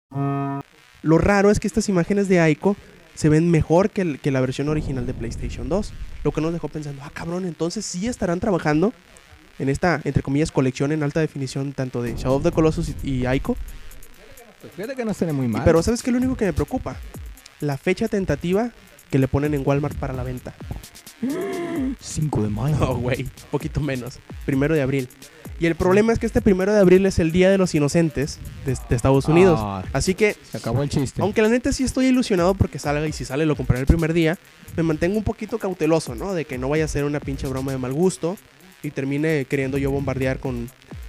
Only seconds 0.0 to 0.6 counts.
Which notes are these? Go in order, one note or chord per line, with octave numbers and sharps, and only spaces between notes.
C#3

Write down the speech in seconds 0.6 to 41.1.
Lo raro es que estas imágenes de Aiko se ven mejor que, el- que la versión original de PlayStation 2. Lo que nos dejó pensando, ah, cabrón, entonces sí estarán trabajando en esta, entre comillas, colección en alta definición, tanto de Shadow of the Colossus y, y Aiko. Pues fíjate que no estaría muy mal. Pero ¿sabes qué lo único que me preocupa? La fecha tentativa que le ponen en Walmart para la venta. 5 de mayo. No, güey, poquito menos. Primero de abril. Y el problema es que este primero de abril es el Día de los Inocentes de, de Estados Unidos. Ah, Así que, se acabó el chiste. aunque la neta sí estoy ilusionado porque salga y si sale lo compraré el primer día, me mantengo un poquito cauteloso, ¿no? De que no vaya a ser una pinche broma de mal gusto y termine queriendo yo bombardear con,